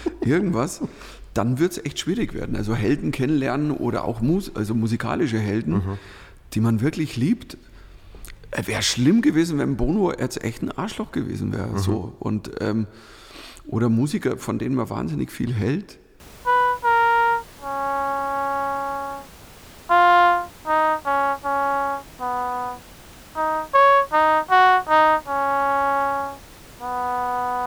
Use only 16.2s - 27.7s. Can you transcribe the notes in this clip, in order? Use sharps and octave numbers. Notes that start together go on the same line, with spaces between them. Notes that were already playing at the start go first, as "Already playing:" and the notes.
B4
A#4
C#4
F4
D#4
C#4
C#4
B3
D#4
C#5
D#4
F#4
D#4
C#4
B3